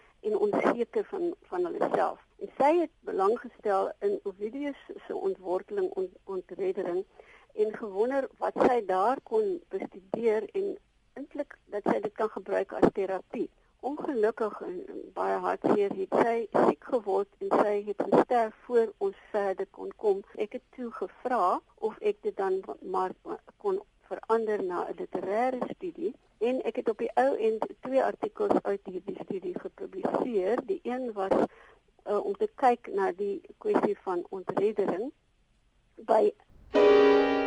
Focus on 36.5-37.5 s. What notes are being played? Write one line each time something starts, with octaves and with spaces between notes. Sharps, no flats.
C#4 D4 G4 G#4 A#4 B4 D#5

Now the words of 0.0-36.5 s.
en onseker van van hulle self. En sy het belang gestel in Ovidius se ontworteling en ont, ontreddering en gewonder wat sy daar kon bestudeer en eintlik dat sy dit kan gebruik as terapie. Ongelukkig en baie hartseer het sy siek geword en sy het gesterf voor ons verder kon kom. Ek het toe gevra of ek dit dan maar kon verander na 'n literêre studie en ek het op die ou end twee artikels uit hierdie studie gepubliseer. Die een was uh, om te kyk na die kwessie van ontreddering by